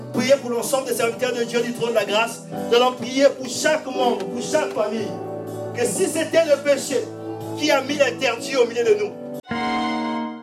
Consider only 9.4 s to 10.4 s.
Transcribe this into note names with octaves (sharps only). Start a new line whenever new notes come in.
C#3 A#3 D#4 F#5 C6